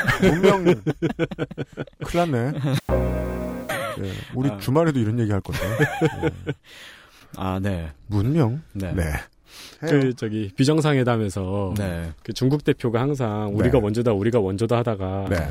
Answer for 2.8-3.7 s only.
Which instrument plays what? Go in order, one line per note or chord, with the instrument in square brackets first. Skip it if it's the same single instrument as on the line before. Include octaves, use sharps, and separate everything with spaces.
[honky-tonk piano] F#1 B2 C5 [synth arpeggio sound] B1